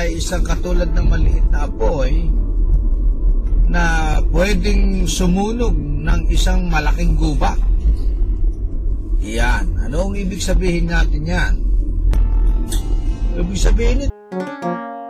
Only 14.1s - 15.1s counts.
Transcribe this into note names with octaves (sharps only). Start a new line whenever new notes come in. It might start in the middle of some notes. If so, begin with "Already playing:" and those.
Already playing: G#3
F#3 C#4
D4
C#4
F3 A#3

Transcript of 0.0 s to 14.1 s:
ay isang katulad ng maliit na apoy na pwedeng sumunog ng isang malaking gubat. Yan. Ano ang ibig sabihin natin yan? Ibig sabihin